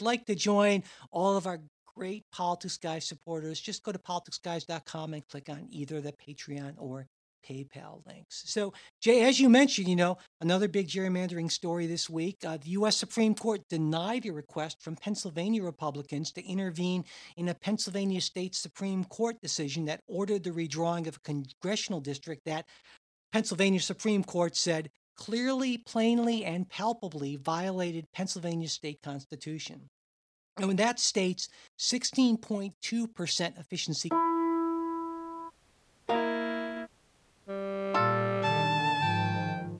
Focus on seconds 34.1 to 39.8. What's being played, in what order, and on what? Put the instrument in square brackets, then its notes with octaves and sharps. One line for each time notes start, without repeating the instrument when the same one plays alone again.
[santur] E4
[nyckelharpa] A#3 E4 [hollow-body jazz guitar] A#4 D#5 F5
[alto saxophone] G3
[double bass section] A#2 [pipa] F4 A4
[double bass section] A#2 D3 D#3 [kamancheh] A5
[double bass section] G#2 D#3 F3 [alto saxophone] G5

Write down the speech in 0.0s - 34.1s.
like to join all of our great Politics Guys supporters, just go to politicsguys.com and click on either the Patreon or PayPal links. So, Jay, as you mentioned, you know, another big gerrymandering story this week. Uh, the U.S. Supreme Court denied a request from Pennsylvania Republicans to intervene in a Pennsylvania State Supreme Court decision that ordered the redrawing of a congressional district that Pennsylvania Supreme Court said clearly, plainly, and palpably violated Pennsylvania state constitution. And when that state's 16.2% efficiency